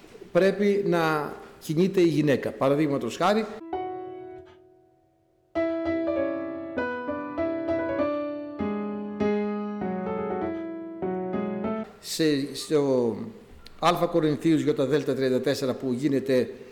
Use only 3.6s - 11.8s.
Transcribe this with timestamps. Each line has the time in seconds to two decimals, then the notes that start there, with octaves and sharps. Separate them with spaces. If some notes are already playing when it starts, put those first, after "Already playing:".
Already playing: E4 E5
3.73 F#4 F#5
5.55 E4 E5
5.85 E4 E5
6.07 D5
6.16 C#4 C#5
6.77 B3 B4
7.08 D4 D5
7.38 E4 E5
7.68 E4 E5
7.79 B4
7.89 C#5
7.99 D4 D5
8.59 G#3 G#4
9.20 G#3 G#4
9.81 F#3 F#4
10.06 A4
10.18 G#4
10.30 F#4
10.41 E4
11.02 F#3 F#4
11.33 G#3 G#4
11.64 A3 A4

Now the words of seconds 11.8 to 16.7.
σε, στο Α Κορινθίους για τα Δέλτα 34 που γίνεται